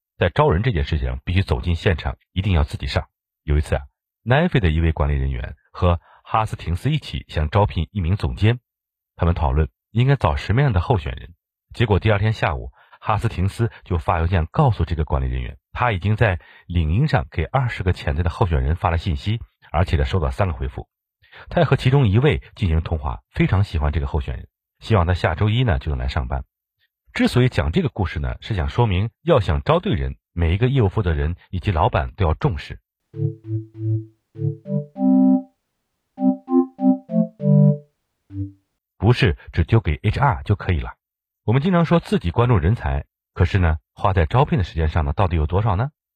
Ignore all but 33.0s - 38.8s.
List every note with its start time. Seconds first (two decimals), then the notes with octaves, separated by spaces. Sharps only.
33.16 A2 D3
33.46 A2
33.77 A2
34.37 A2 D3
34.68 D3 G3
34.98 G3 C4
36.20 G3 C4
36.50 C4 F4
36.81 G3 C4
37.11 F3 A3
37.42 D3 G3
38.33 G2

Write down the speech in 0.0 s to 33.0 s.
在招人这件事情上，必须走进现场，一定要自己上。有一次啊，奈飞的一位管理人员和哈斯廷斯一起想招聘一名总监。他们讨论应该找什么样的候选人，结果第二天下午，哈斯廷斯就发邮件告诉这个管理人员，他已经在领英上给二十个潜在的候选人发了信息，而且呢收到三个回复。他要和其中一位进行通话，非常喜欢这个候选人，希望他下周一呢就能来上班。之所以讲这个故事呢，是想说明要想招对人，每一个业务负责人以及老板都要重视，